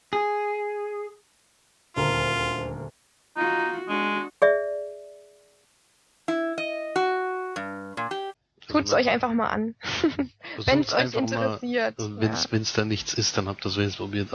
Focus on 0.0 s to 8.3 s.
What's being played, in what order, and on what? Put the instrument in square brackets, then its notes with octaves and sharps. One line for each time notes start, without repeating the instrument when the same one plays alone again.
[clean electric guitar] G#4
[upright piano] D#1 D2 A#4 [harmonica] F4
[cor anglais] D#4 [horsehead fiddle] F4 F#4
[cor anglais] G#3 [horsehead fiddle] D4 F#4
[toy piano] G#4 D5 E5
[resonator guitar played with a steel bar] E4
D#5
F#4
G2
A#2
G4